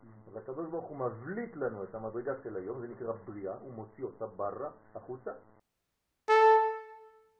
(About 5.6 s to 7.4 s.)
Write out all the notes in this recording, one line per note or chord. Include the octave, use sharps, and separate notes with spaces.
A4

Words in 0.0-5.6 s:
אז הקדוש ברוך הוא מבליט לנו את המדרגה של היום, זה נקרא בריאה, הוא מוציא אותה ברra, החוצה,